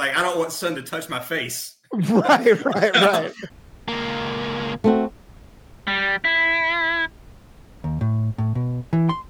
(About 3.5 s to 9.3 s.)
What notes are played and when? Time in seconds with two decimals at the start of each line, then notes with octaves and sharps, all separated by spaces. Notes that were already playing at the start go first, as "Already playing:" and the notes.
3.88 C#2 A#3
4.84 A3 C4 F#4
5.87 G3
6.25 E4
7.84 D#2
8.01 A2
8.38 A2
8.55 B2
8.93 E3
9.09 C6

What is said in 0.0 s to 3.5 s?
Like I don't want sun to touch my face. Right, right, right.